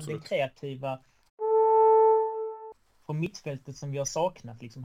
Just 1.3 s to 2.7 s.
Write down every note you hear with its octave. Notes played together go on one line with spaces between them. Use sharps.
A4